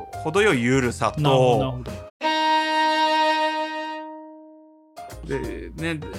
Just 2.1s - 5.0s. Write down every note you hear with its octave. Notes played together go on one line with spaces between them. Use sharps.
D#4 A#5